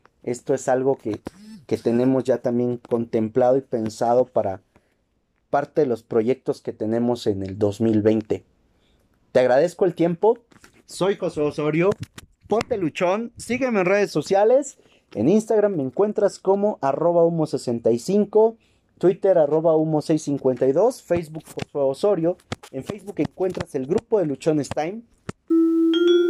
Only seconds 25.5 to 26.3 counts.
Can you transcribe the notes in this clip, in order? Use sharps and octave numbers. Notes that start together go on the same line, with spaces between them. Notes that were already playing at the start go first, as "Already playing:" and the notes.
Already playing: E4
F4
F#4